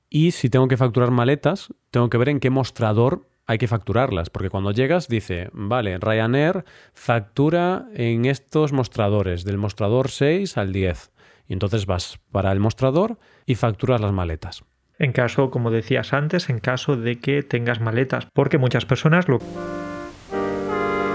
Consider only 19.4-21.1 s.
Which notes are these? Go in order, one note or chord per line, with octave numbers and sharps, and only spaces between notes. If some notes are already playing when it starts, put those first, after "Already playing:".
Already playing: G2 F3
D4 F4
G2 D3 G3 A#3 D#4 G4
F4 G#4